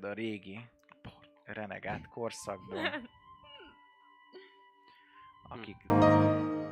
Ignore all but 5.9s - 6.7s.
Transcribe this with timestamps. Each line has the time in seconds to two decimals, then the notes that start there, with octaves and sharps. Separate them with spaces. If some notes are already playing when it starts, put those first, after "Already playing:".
Already playing: G#2 D#3 A#3
6.02 D#5